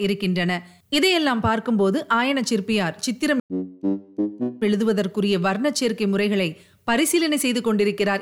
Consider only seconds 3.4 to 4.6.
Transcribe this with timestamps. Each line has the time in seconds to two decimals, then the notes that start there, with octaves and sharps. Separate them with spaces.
3.50 F#2
3.83 G2
4.18 G#2
4.40 B2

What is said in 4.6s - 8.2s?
எழுதுவதற்குரிய வர்ண சேர்க்கை முறைகளை பரிசீலனை செய்து கொண்டிருக்கிறார்